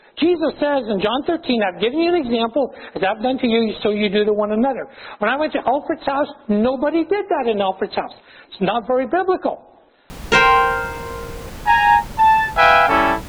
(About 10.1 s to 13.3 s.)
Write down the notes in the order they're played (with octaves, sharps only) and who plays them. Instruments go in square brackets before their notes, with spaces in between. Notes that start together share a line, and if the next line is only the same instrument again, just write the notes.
[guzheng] A#4 C5 G5
[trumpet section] G#5 A#5
A5
B4 E5 F5 G5 G#5
G3 C#4 E4 A4